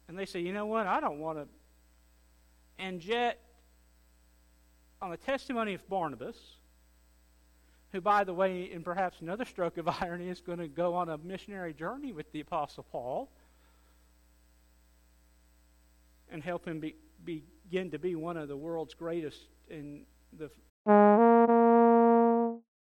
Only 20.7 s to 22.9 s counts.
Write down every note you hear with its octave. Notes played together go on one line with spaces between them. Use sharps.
G#3
A#3
A#3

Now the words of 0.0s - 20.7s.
And they said, you know what, I don't want to. And yet, on the testimony of Barnabas, who, by the way, in perhaps another stroke of irony, is going to go on a missionary journey with the Apostle Paul and help him be, begin to be one of the world's greatest in the